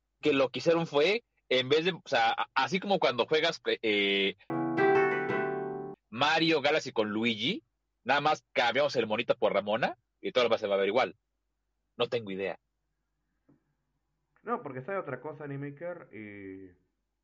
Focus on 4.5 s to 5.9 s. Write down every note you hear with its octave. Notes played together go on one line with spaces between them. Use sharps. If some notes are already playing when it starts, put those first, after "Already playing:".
Already playing: C#3 E3 B3 C#4 E4
D3 F#3 B3 E4 G4
F#4 A4
G4 B4
D3 F#3 A3 G4 B4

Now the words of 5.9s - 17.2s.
Mario Galaxy con Luigi, nada más cambiamos el monito por Ramona y todo lo va a ver igual. No tengo idea. No, porque sabe otra cosa, Animaker.